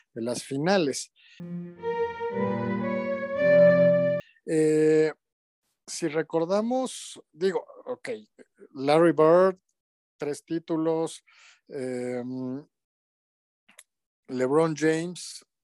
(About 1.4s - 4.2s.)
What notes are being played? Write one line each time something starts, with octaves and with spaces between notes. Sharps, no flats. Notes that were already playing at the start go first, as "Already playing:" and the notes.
Already playing: F3
A#4
A#2 G3 B4
C#5
C3 F3 D5
D5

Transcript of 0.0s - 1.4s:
las finales.